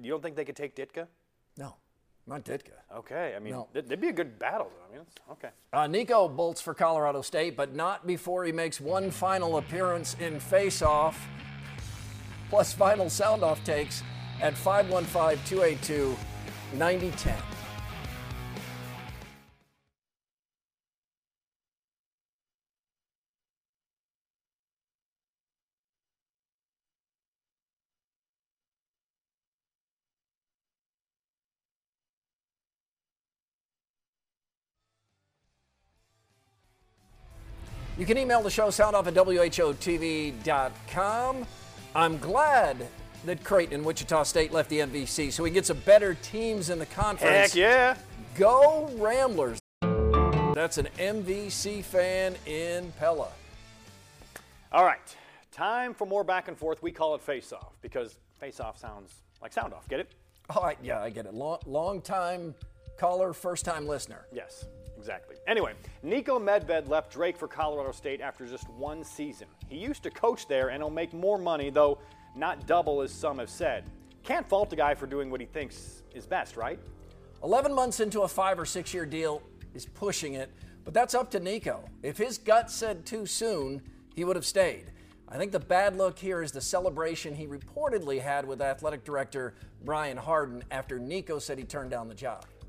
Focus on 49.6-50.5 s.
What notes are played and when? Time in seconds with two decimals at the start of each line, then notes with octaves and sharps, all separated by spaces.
49.82 A2 F3
49.98 D2
50.14 D3 F3 E4 D6
50.33 D#3 F#3 A3 B5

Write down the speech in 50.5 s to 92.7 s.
That's an MVC fan in Pella. All right. Time for more back and forth. We call it face off because face off sounds like sound off. Get it? All right. Yeah, I get it. Long, long time caller, first time listener. Yes, exactly. Anyway, Nico Medved left Drake for Colorado State after just one season. He used to coach there and he'll make more money, though not double as some have said. Can't fault the guy for doing what he thinks is best, right? 11 months into a five or six year deal is pushing it, but that's up to Nico. If his gut said too soon, he would have stayed. I think the bad look here is the celebration he reportedly had with athletic director Brian Hardin after Nico said he turned down the job.